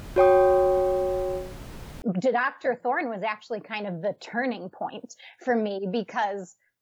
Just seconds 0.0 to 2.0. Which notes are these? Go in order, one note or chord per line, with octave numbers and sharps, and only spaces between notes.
F#4 C#5 G5 D#6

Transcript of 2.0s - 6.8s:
Doctor Thorne was actually kind of the turning point for me because